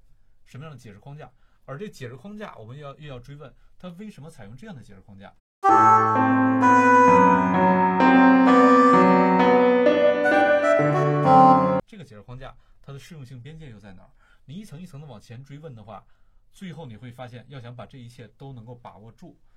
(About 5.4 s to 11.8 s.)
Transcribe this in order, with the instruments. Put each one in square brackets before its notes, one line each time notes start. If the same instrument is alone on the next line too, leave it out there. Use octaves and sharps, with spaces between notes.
[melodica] G4
[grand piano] A2 [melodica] A4
[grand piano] C4
[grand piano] B3 [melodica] B4
[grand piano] F#2
F#3
C4
[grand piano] B3 [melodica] D5
[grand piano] F#3
B3
D4
[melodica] F#5
[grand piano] D4 [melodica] G5
[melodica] E5
[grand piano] D3
[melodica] F#4
[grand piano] F#2 [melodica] C4